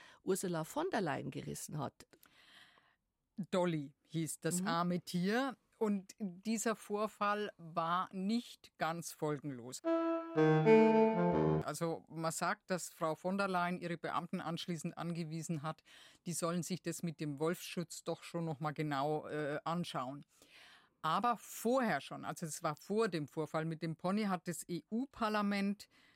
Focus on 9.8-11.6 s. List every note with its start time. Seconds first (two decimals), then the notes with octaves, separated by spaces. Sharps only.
9.85 E4
10.36 D#3
10.65 A3
10.92 A3
11.15 F3
11.32 D#2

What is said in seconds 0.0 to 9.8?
Ursula von der Leyen gerissen hat. Dolly hieß das mhm. arme Tier. Und dieser Vorfall war nicht ganz folgenlos.